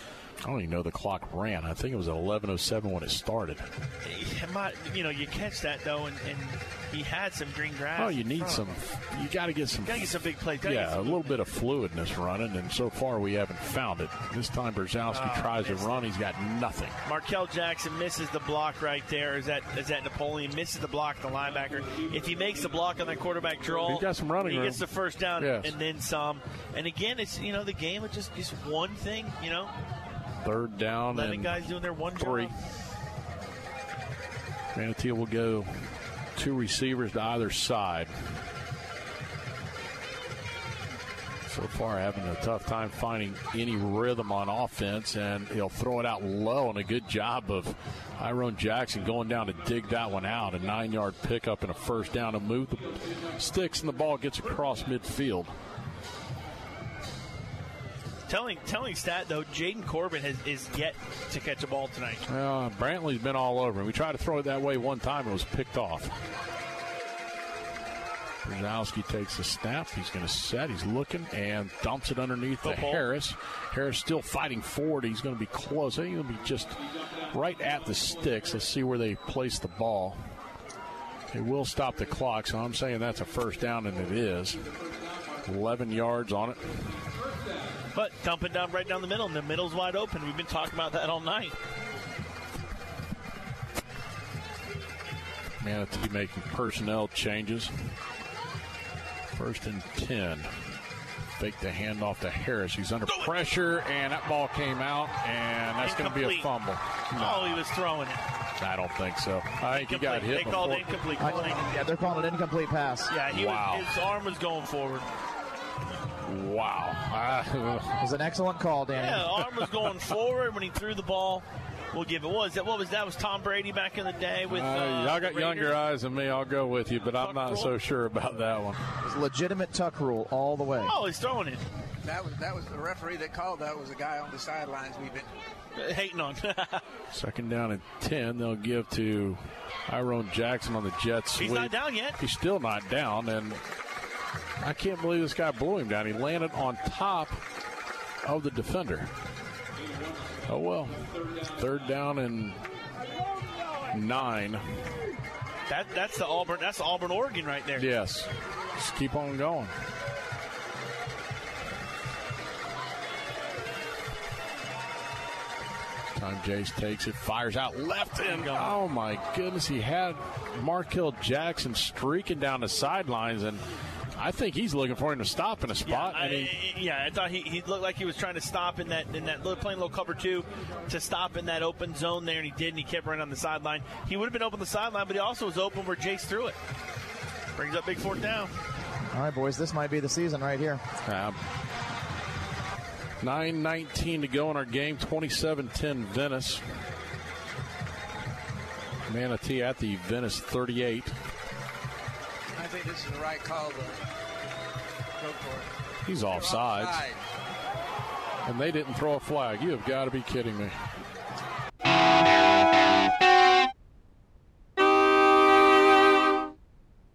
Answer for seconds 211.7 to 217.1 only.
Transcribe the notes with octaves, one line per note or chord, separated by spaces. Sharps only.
C#3 F3 E4 F#5 G#5
G2
G2
C4 F#4 G5
C4 D#4 G4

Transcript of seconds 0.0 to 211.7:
I don't even know the clock ran. I think it was at 11:07 when it started. It might- you know, you catch that though, and, and he had some green grass. Oh, you need some. You got to get some. Gotta get some big plays. Gotta Yeah, a little bit of fluidness running, and so far we haven't found it. This time Brzezowski Oh, ah, tries to run. He's got nothing. Markel Jackson misses the block right there. Is that is that Napoleon misses the block? The linebacker. If he makes the block on that quarterback draw, He's got some running He room. gets the first down Yes. and then some. And again, it's you know the game is just just one thing. You know, Third down eleven and guys doing their one three. job. Manatee will go two receivers to either side. So far, having a tough time finding any rhythm on offense, and he'll throw it out low. And a good job of Tyrone Jackson going down to dig that one out. A nine yard pickup and a first down to move the sticks, and the ball gets across midfield. Telling telling stat though, Jaden Corbin has is yet to catch a ball tonight. Uh, Brantley's been all over him. We tried to throw it that way one time, and it was picked off. Brzezowski takes the snap. He's going to set. He's looking and dumps it underneath to Harris. Harris still fighting forward. He's going to be close. I think he'll be just right at the sticks. Let's see where they place the ball. They will stop the clock, so I'm saying that's a first down, and it is. 11 yards on it. But dumping down right down the middle, and the middle's wide open. We've been talking about that all night. Manatee making personnel changes. First and 10. Fake the handoff to Harris. He's under pressure, and that ball came out, and that's going to be a Incomplete. fumble. Oh, he was throwing it. I don't think so. I think he got hit. They called before. it incomplete. I- Called it incomplete. yeah, they're calling it incomplete pass. Yeah, he Wow. was, his arm was going forward. Wow. It was an excellent call, Danny. Yeah, arm was going forward when he threw the ball. We'll give it. What was that? What was that? Was Tom Brady back in the day with? Uh, Uh, y'all got younger eyes than me. I'll go with you, but I'm not so sure about that one. It was legitimate tuck rule all the way. Oh, he's throwing it. That was that was the referee that called. That was a guy on the sidelines. We've been hating on. Second down and 10, they'll give to Tyrone Jackson on the jet sweep. He's not down yet. He's still not down, and I can't believe this guy blew him down. He landed on top of the defender. Oh, well. Third down and nine. That that's the Auburn. That's Auburn, Oregon, right there. Yes. Just keep on going. Time Jace takes it, fires out left and oh my goodness, he had Markel Jackson streaking down the sidelines, and I think he's looking for him to stop in a spot. I, and he, yeah, I thought he, he looked like he was trying to stop in that in that little playing little cover two to stop in that open zone there, and he didn't. he kept running on the sideline. He would have been open the sideline, but he also was open where Jace threw it. Brings up big fourth down. All right, boys, this might be the season right here. Um, 9.19 to go in our game, 27 10 Venice. Manatee at the Venice 38. I think this is the right call. To go for it. He's They're offsides. offside. And they didn't throw a flag. You have got to be kidding me.